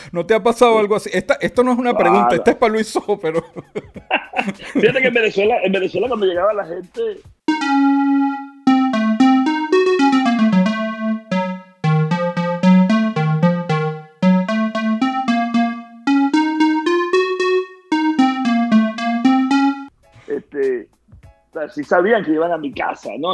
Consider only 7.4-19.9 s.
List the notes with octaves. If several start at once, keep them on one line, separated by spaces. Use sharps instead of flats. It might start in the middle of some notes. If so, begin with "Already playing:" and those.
D#4
C#4
C4
A3
C4
D#4
F#4
F#4
C#4
C4
A#3
A3
F#3
A3
F#3
D#3
F3
F3
F#3
A3
D#3
F3
D#3
F#3
A3
A3
C4
A#3
A#3
C#4
D#4
D#4
F4
F#4
F#4
D#4
C4
A#3
A3
A#3
C4
C#4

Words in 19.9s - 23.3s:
este, sea, sí sabían que iban a mi casa, ¿no?